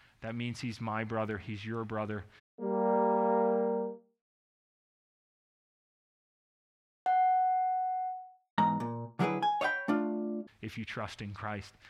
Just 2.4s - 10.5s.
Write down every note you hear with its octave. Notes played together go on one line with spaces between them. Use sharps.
G3 A#3
F#5
E2 G#2 A#5
A#2
D3 F#3 G3 E4 G#4 B4
G#5
C#5 D#5 F5 G5 B5
A3 D4 F4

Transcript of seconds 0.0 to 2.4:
That means he's my brother, he's your brother